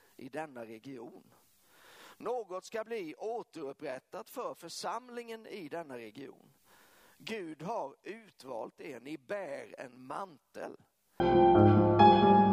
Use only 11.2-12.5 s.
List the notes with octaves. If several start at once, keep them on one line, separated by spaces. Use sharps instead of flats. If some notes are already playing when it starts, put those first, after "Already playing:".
Already playing: C2 F3 G5
F3
G#2
F3
G3 G#5
G3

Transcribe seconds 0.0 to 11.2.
i denna region. Något ska bli återupprättat för församlingen i denna region. Gud har utvalt er, ni bär en mantel.